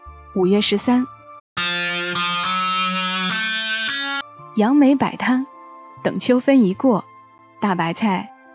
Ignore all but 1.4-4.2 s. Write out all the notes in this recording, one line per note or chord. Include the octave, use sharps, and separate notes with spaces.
F3
F3
F#3
A3
C#4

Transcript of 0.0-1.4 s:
五月十三，